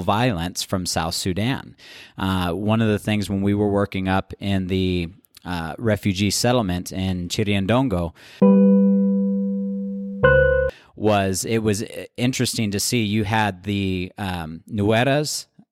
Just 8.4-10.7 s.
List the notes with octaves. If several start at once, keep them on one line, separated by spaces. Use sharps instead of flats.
G3 B4
C#2 B4 C5 F#6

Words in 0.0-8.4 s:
violence from South Sudan. Uh, one of the things when we were working up in the uh, refugee settlement in Kiryandongo,